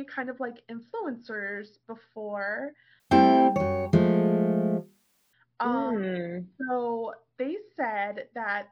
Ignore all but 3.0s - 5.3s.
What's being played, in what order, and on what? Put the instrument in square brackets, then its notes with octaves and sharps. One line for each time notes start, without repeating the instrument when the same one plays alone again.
[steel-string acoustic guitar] G3 A3 C4 E4 G5
F#2 C#5
F3 G#3 A3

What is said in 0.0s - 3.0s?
kind of like influencers before.